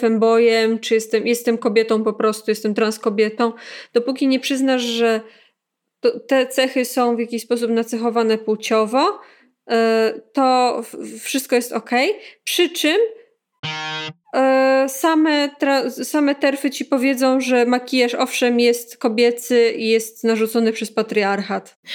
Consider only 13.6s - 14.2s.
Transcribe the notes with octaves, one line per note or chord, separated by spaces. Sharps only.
D#3